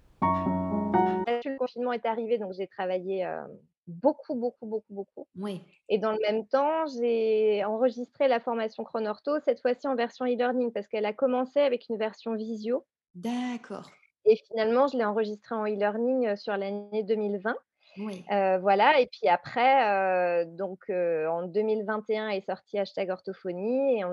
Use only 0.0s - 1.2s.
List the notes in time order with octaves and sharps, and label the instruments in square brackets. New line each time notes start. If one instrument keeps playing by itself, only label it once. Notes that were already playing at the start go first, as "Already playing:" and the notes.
[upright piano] F#2 A#5 C#6
F#2
G#3
F#3 F#5 A#5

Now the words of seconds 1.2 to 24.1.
Le confinement est arrivé, donc j'ai travaillé beaucoup, beaucoup, beaucoup, beaucoup. Oui. Et dans le même temps, j'ai enregistré la formation Chronorto, cette fois-ci en version e-learning, parce qu'elle a commencé avec une version visio. D'accord. Et finalement, je l'ai enregistrée en e-learning euh, sur l'année 2020. Oui. Euh, voilà, et puis après, euh, donc en 2021 est sorti hashtag orthophonie et en